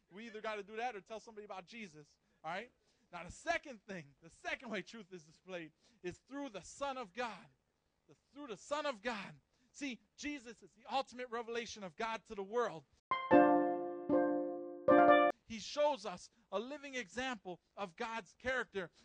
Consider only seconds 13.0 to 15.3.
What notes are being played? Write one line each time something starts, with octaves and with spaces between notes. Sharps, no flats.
C6
D4 F4 C5 A5
D4 F4 C5
D4 F4 C5 D5
F5
D5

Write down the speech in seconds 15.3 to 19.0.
He shows us a living example of God's character.